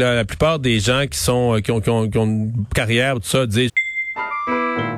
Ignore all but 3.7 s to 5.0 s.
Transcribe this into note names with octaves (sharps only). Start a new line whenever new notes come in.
C7
E2 A3 D#5 A5 B5 F6
D6
B3 E4 B4
G#1 A#2 G7